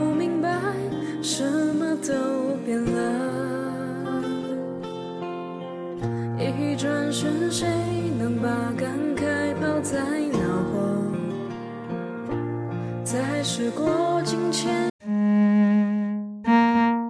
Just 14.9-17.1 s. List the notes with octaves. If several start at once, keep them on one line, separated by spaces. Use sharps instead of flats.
G#3
A#3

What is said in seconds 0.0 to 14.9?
明白什么都变了。一转身，谁能把感慨抛在脑？在时过境迁